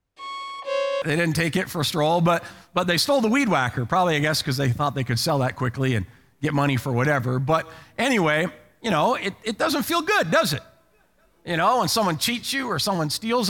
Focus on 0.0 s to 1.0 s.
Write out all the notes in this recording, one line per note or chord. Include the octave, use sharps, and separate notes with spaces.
C#6
C5 C#5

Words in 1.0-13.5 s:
they didn't take it for a stroll. But, but they stole the weed whacker, probably, I guess, because they thought they could sell that quickly and get money for whatever. But anyway, you know, it, it doesn't feel good, does it? You know, when someone cheats you or someone steals